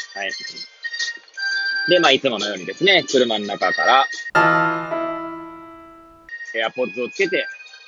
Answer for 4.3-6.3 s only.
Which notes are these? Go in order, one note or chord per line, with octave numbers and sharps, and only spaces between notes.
E3 F4 D#5 A5 F6
E4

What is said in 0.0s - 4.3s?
はい。で、まあ、いつものようにですね、車の中から